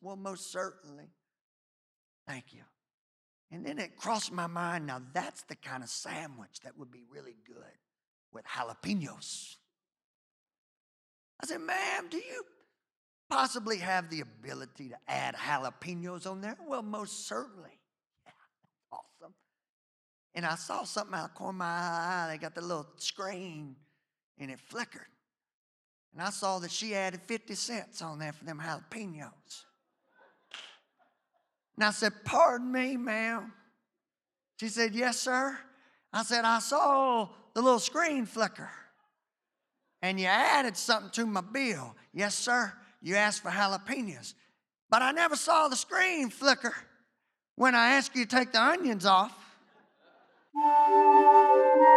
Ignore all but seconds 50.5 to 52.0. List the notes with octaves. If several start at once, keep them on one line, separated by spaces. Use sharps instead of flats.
D4 A5
G4
D4
C5
D4 A#5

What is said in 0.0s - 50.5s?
Well, most certainly. Thank you. And then it crossed my mind now that's the kind of sandwich that would be really good with jalapenos. I said, ma'am, do you possibly have the ability to add jalapenos on there? Well, most certainly. Yeah, awesome. And I saw something out of the corner of my eye. They got the little screen and it flickered. And I saw that she added 50 cents on there for them jalapenos. And I said, Pardon me, ma'am. She said, Yes, sir. I said, I saw the little screen flicker. And you added something to my bill. Yes, sir. You asked for jalapenos. But I never saw the screen flicker when I asked you to take the onions off.